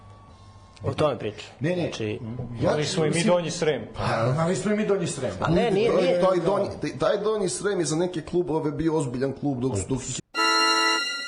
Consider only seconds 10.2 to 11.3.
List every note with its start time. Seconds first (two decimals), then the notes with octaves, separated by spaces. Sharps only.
10.37 E4 A4 F6 B6